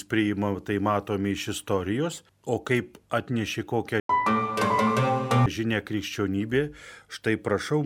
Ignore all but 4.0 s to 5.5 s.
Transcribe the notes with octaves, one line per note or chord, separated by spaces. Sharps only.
B5
A2 D6
A2
G2 C6
B5
A2 C6
D6
C3
B2 D6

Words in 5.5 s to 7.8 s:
žinę krikščionybė, štai prašau